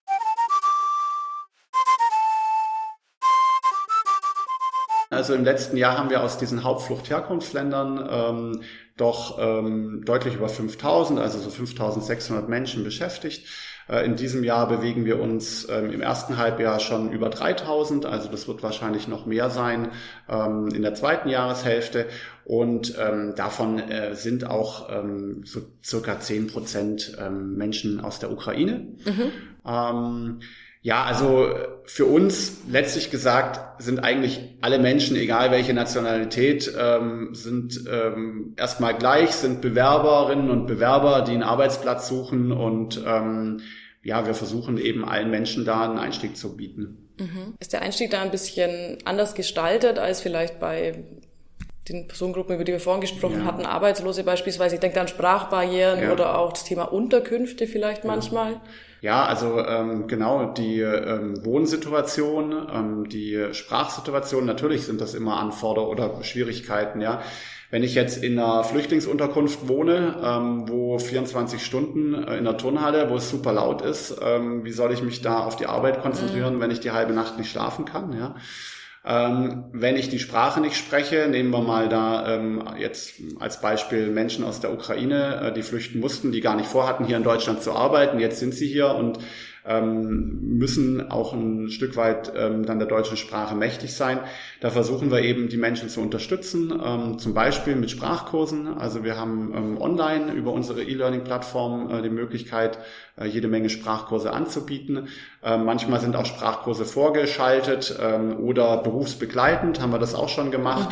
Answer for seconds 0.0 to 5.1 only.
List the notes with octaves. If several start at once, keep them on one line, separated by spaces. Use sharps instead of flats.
G5
A#5
A5
A#5
D6
D6
C6
C6
A#5
A5
C6
C6
D6
E6
D6
D6
D6
C6
C6
C6
A5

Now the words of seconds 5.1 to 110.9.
Also im letzten Jahr haben wir aus diesen Hauptfluchtherkunftsländern ähm, doch ähm, deutlich über 5000, also so 5600 Menschen beschäftigt. Äh, in diesem Jahr bewegen wir uns ähm, im ersten Halbjahr schon über 3000, also das wird wahrscheinlich noch mehr sein ähm, in der zweiten Jahreshälfte. Und ähm, davon äh, sind auch so circa 10 Prozent Menschen aus der Ukraine. Mhm. Ja, also für uns letztlich gesagt sind eigentlich alle Menschen, egal welche Nationalität, ähm, sind ähm, erstmal gleich, sind Bewerberinnen und Bewerber, die einen Arbeitsplatz suchen und ähm, ja, wir versuchen eben allen Menschen da einen Einstieg zu bieten. Mhm. Ist der Einstieg da ein bisschen anders gestaltet als vielleicht bei den Personengruppen, über die wir vorhin gesprochen ja. hatten, Arbeitslose beispielsweise. Ich denke an Sprachbarrieren ja. oder auch das Thema Unterkünfte vielleicht manchmal. Ja, also ähm, genau die ähm, Wohnsituation, ähm, die Sprachsituation, natürlich sind das immer Anforder oder Schwierigkeiten, ja. Wenn ich jetzt in einer Flüchtlingsunterkunft wohne, ähm, wo 24 Stunden äh, in der Turnhalle, wo es super laut ist, ähm, wie soll ich mich da auf die Arbeit konzentrieren, mhm. wenn ich die halbe Nacht nicht schlafen kann, ja? Ähm, wenn ich die Sprache nicht spreche, nehmen wir mal da ähm, jetzt als Beispiel Menschen aus der Ukraine, äh, die flüchten mussten, die gar nicht vorhatten, hier in Deutschland zu arbeiten. Jetzt sind sie hier und ähm, müssen auch ein Stück weit ähm, dann der deutschen Sprache mächtig sein. Da versuchen wir eben die Menschen zu unterstützen, ähm, zum Beispiel mit Sprachkursen. Also wir haben ähm, online über unsere E-Learning-Plattform äh, die Möglichkeit, äh, jede Menge Sprachkurse anzubieten. Äh, manchmal sind auch Sprachkurse vorgeschaltet ähm, oder berufsbegleitend haben wir das auch schon gemacht.